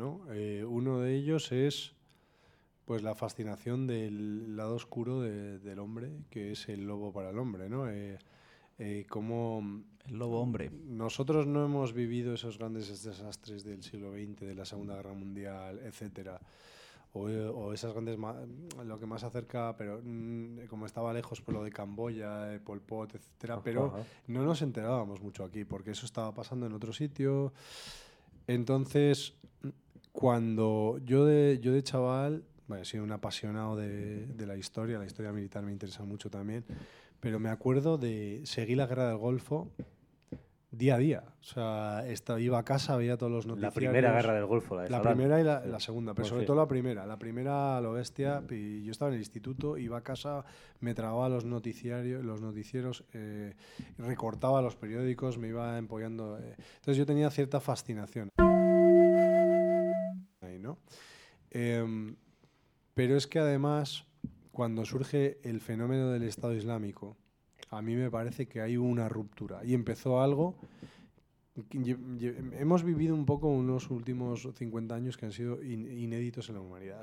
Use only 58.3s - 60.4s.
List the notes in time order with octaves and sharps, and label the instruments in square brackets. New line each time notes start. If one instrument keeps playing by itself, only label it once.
[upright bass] F#3 [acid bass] F4 [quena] E5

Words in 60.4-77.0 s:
ahí, ¿no? Em, pero es que además, cuando surge el fenómeno del Estado Islámico, a mí me parece que hay una ruptura. Y empezó algo Hemos vivido un poco unos últimos 50 años que han sido in- inéditos en la humanidad.